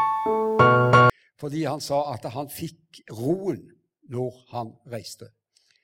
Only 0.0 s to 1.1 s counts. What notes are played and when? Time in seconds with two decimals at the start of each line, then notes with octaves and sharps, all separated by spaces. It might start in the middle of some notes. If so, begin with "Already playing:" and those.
Already playing: A5 C#6
0.26 A3
0.59 B2 C#6 F6
0.93 B2 C#6 F6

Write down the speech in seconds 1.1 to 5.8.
fordi han sa at han fikk roen når han reiste.